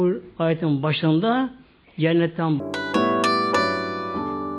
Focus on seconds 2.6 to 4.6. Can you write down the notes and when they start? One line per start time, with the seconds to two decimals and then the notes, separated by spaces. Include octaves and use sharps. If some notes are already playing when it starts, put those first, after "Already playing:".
Already playing: F#2 D3 G3 C#4 E4
2.74 B4
2.94 A2 G3 B3 E4 B4 C#5
3.24 D5
3.53 G2 F#3 C#4 E4 B4 D5
4.14 E2 D3 G3 D4 A4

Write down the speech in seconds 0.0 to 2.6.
bu ayetin başında cennetten